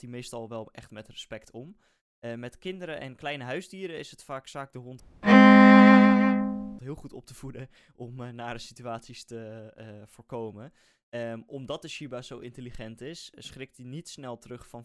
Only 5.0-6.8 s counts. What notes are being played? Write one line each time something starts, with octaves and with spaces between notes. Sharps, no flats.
G#3 C4